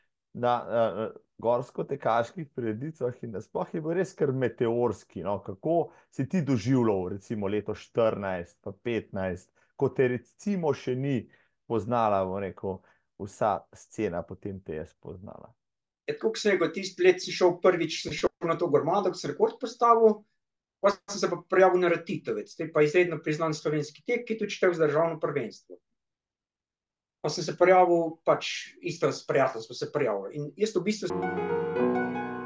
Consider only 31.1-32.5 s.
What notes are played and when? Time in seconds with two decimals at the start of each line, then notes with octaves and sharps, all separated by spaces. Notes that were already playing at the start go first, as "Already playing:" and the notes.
Already playing: F#2 F3
31.22 F#5
31.37 G#4
31.49 A#4
31.75 B1 B2 F#3 B4
31.95 F#5
32.15 G#5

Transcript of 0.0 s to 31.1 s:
na, gorskotekaških prireditvah in nasploh je bil res kar meteorski, no, kako si ti doživljal recimo leto štirinajst pa petnajst, ko te recimo še ni poznala, bom rekel, vsa scena, potem te je spoznala. Ja, tako kot sem rekel, tisto leto sem šel prvič, sem šel na to Grmado, ko sem rekord postavil, pol sem se pa prijavil na Rakitovec, to je pa izredno priznan slovenski tek, ki je tudi štel za državno prvenstvo. Pa sem se prijavil pač isto s prijateljem sva se prijavila, in jaz v bistvu